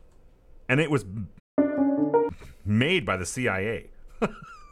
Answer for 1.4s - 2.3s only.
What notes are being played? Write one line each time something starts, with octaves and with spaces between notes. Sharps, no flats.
D4
C#4
D3
A#4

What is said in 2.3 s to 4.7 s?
made by the CIA.